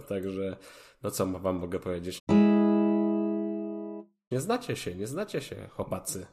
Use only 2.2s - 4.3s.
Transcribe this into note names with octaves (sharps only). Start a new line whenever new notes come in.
G#3 E4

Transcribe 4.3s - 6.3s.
Nie znacie się, nie znacie się, chłopacy.